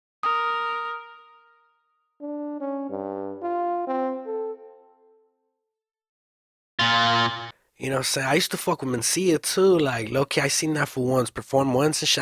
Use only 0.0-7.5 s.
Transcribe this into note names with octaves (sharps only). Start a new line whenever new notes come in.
A#4 D#6
D4
C#4
G2
F4
C4
A4
A#2 F4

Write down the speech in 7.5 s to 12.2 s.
You know what I'm saying? I used to fuck with Mencia too. Like, low key, I seen that for once, perform once and shit.